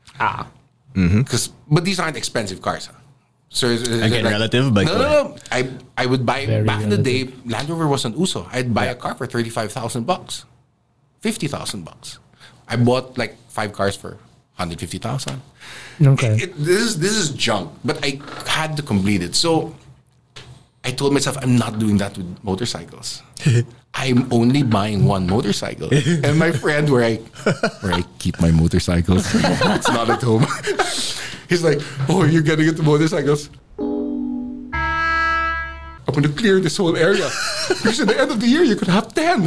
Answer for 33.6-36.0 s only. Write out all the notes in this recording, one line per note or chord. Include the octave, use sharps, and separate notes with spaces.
B3 D4 G#4
C#2 E4 A#5 C7